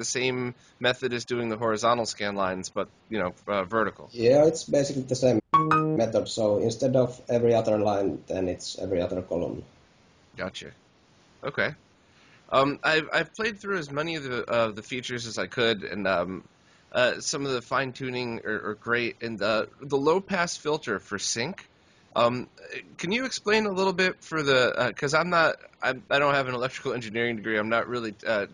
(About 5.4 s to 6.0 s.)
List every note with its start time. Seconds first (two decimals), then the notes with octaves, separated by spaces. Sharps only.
5.54 D#3 C#6
5.71 D#6